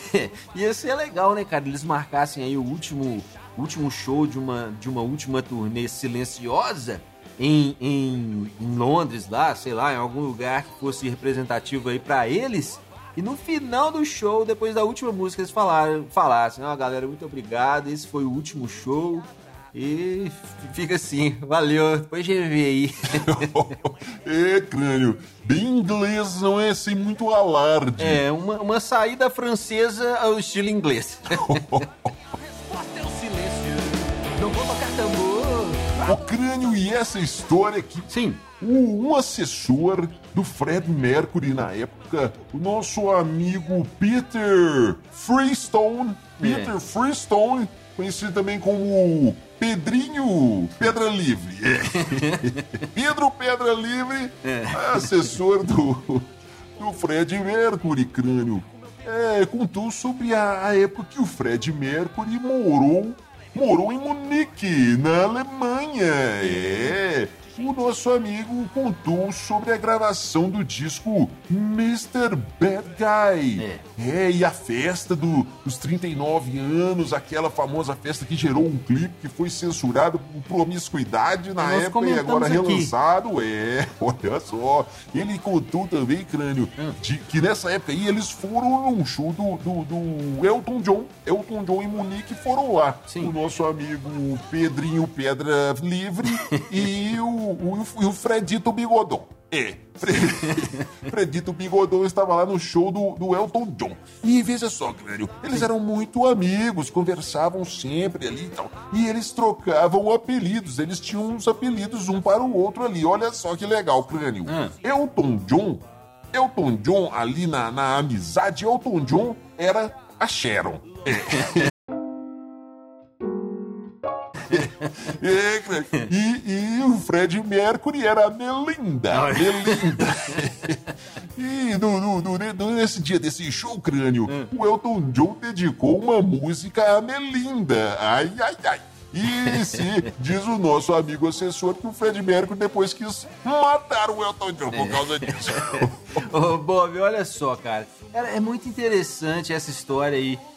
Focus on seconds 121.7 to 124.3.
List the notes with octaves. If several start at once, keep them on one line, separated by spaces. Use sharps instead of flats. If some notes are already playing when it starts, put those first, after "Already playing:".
C4 D#4 E5
G3 G#3 A#3 F#4
C#5 D#5 F5 G#5 C#6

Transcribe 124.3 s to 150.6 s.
É, e, e o Fred Mercury era a Melinda. Melinda. E no, no- no- nesse dia desse show crânio, o Elton John dedicou uma música a Melinda. Ai, ai, ai. E se diz o nosso amigo assessor que o Fred Mercury depois quis matar o Elton John por causa disso. Ô, Bob, olha só, cara. É, é muito interessante essa história aí.